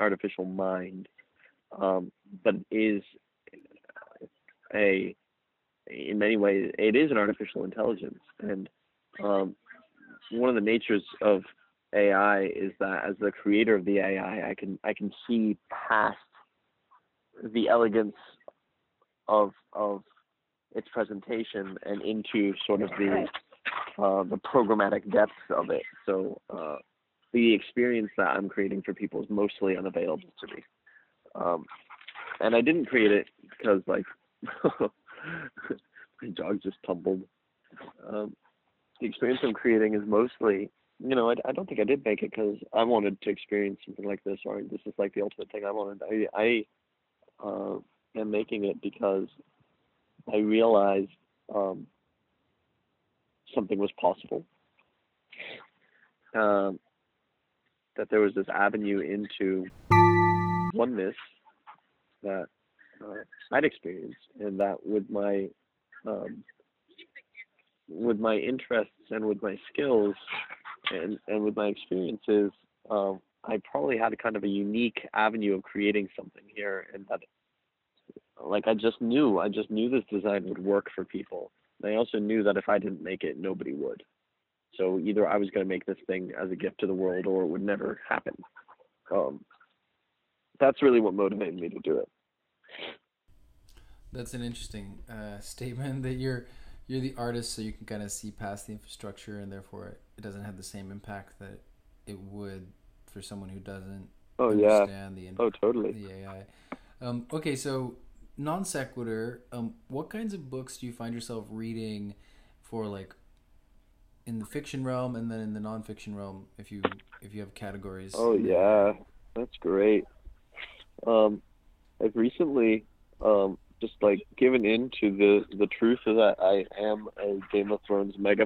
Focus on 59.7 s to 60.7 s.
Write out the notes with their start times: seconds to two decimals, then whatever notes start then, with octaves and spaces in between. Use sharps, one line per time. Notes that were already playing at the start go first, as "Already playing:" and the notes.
59.90 G#2 F3 A5 D6 B6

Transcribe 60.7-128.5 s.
oneness that uh, I'd experienced, and that with my um, with my interests and with my skills and and with my experiences, um, I probably had a kind of a unique avenue of creating something here, and that like I just knew I just knew this design would work for people. And I also knew that if I didn't make it, nobody would. So either I was going to make this thing as a gift to the world, or it would never happen. Um, that's really what motivated me to do it. That's an interesting uh, statement that you're you're the artist, so you can kind of see past the infrastructure, and therefore it doesn't have the same impact that it would for someone who doesn't Oh yeah. understand the Oh totally. the AI. Um, okay, so non sequitur. Um, what kinds of books do you find yourself reading for like in the fiction realm and then in the nonfiction realm? If you if you have categories. Oh yeah, that's great. Um, I've recently um, just like given in to the the truth that I am a Game of Thrones mega